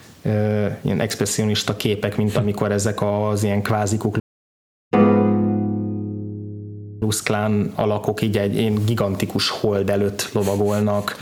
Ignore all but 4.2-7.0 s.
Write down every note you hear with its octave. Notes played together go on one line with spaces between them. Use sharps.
G#2 F3 B3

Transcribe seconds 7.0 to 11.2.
Klan alakok így egy ilyen gigantikus hold előtt lovagolnak.